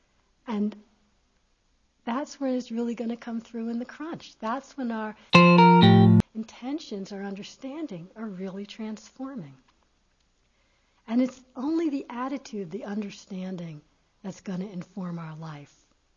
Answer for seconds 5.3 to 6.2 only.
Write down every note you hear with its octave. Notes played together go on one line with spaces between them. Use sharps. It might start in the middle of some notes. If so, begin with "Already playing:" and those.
F3 C5
A#4
A2 G4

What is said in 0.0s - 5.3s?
And that's where it's really going to come through in the crunch. That's when our